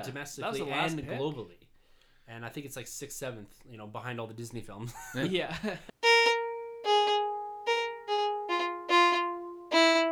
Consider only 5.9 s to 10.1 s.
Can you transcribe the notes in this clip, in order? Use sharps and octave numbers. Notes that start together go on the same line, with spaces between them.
A#4
G#4
A#4
G#4
F4
F4
E4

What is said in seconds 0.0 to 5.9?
Domestically and pick. globally. And I think it's like sixth, seventh, you know, behind all the Disney films. yeah.